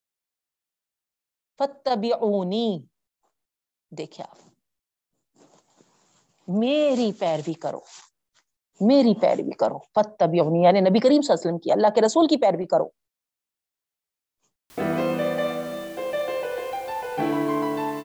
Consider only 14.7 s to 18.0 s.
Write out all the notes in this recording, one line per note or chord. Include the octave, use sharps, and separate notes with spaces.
E3 G3 B3 E5
B4
C5
D5
D5
C5
D5
C5
B4
C5
G5
A5
B4
D3 A3 E4 G5
B5
C6
B5
A5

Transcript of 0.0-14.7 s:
فتبعونی دیکھیں آپ۔ میری پیروی کرو۔ میری پیروی کرو۔ فتبعونی یعنی نبی کریم صلی اللہ علیہ وسلم کی، اللہ کے رسول کی پیروی کرو۔